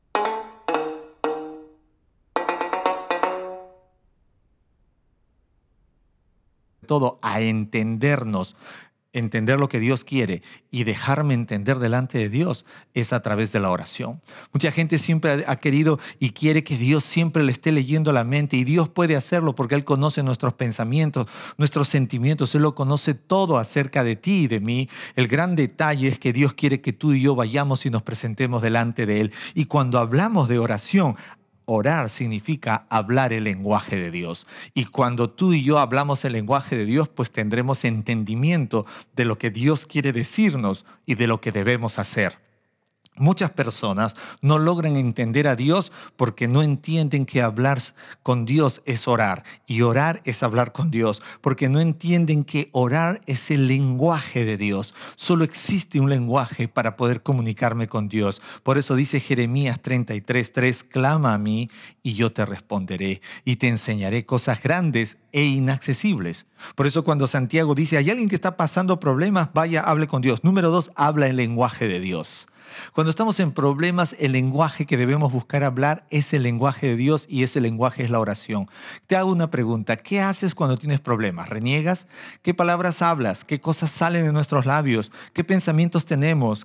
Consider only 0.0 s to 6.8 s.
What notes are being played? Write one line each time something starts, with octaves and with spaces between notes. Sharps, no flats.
G#3
A3
E3
D#3
D#3
F3
F3
F3
F#3
F#3
F3
F#3